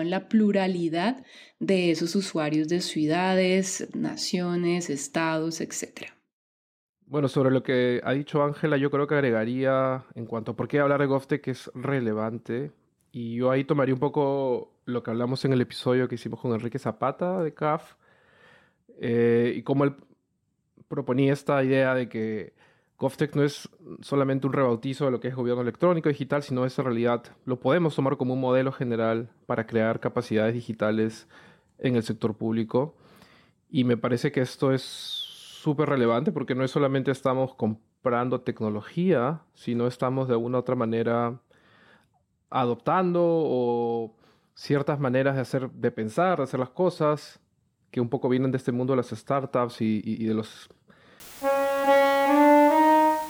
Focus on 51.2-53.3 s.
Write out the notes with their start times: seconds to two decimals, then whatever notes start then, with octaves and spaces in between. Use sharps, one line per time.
51.43 C#4
51.85 C#4
52.28 D4
52.70 D#4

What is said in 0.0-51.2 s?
en la pluralidad de esos usuarios de ciudades, naciones, estados, etc. Bueno, sobre lo que ha dicho Ángela, yo creo que agregaría en cuanto a por qué hablar de GovTech es relevante. Y yo ahí tomaría un poco lo que hablamos en el episodio que hicimos con Enrique Zapata de CAF eh, y cómo él proponía esta idea de que GovTech no es solamente un rebautizo de lo que es gobierno electrónico digital, sino es en realidad lo podemos tomar como un modelo general para crear capacidades digitales en el sector público. Y me parece que esto es súper relevante porque no es solamente estamos comprando tecnología, sino estamos de alguna otra manera adoptando o ciertas maneras de hacer, de pensar, de hacer las cosas, que un poco vienen de este mundo de las startups y de los